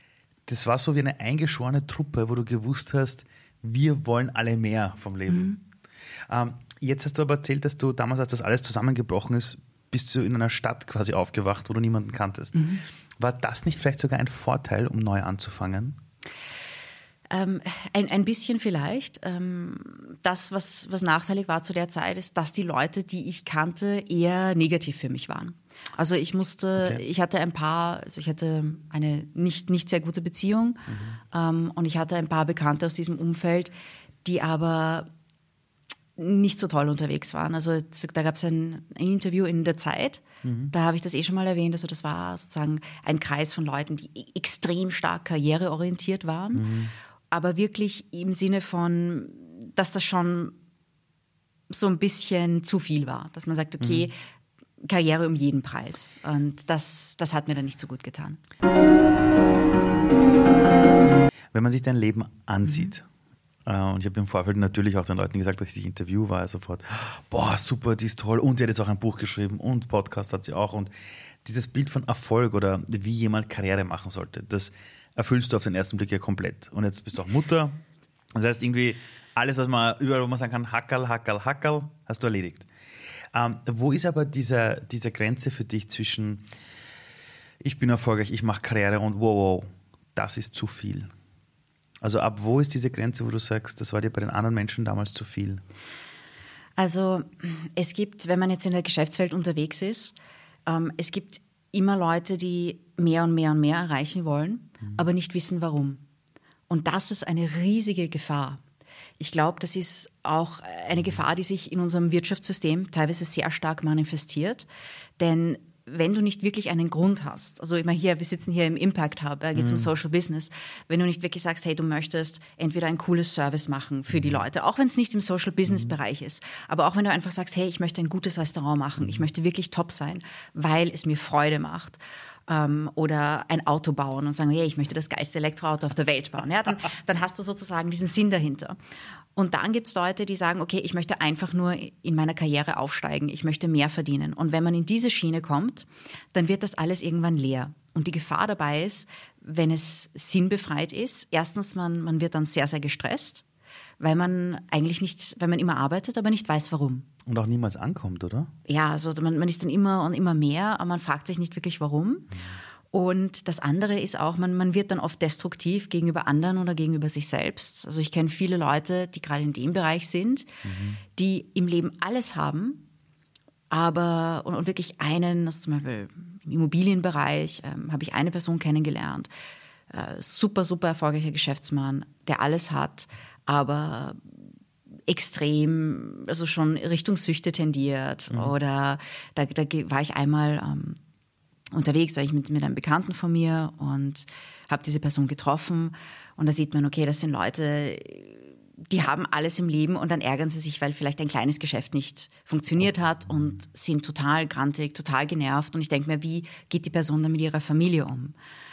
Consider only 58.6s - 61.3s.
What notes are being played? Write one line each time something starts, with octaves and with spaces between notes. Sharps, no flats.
F#3 C#4 F4
D#4 F#4
D#3
D#4 F#4
G#2
G#2
D#4
F#3 A#3 C#4
G#2
F#3
D#3
C3 A#3 C#4
C4
C3
A#3 C#4
F3 C4
A#3
F3
C4
F3 A#3 C#4
C#3
F4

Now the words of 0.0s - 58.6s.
das war so wie eine eingeschworene Truppe, wo du gewusst hast, wir wollen alle mehr vom Leben. Mhm. Ähm, jetzt hast du aber erzählt, dass du damals, als das alles zusammengebrochen ist, bist du in einer Stadt quasi aufgewacht, wo du niemanden kanntest. Mhm. War das nicht vielleicht sogar ein Vorteil, um neu anzufangen? Ähm, ein, ein bisschen vielleicht. Ähm, das, was, was nachteilig war zu der Zeit, ist, dass die Leute, die ich kannte, eher negativ für mich waren. Also ich musste, okay. ich hatte ein paar, also ich hatte eine nicht, nicht sehr gute Beziehung mhm. ähm, und ich hatte ein paar Bekannte aus diesem Umfeld, die aber nicht so toll unterwegs waren. Also da gab es ein, ein, Interview in der Zeit, mhm. da habe ich das eh schon mal erwähnt. Also das war sozusagen ein Kreis von Leuten, die e-, extrem stark karriereorientiert waren, mhm. aber wirklich im Sinne von, dass das schon so ein bisschen zu viel war, dass man sagt, okay, mhm. Karriere um jeden Preis. Und das, das hat mir dann nicht so gut getan.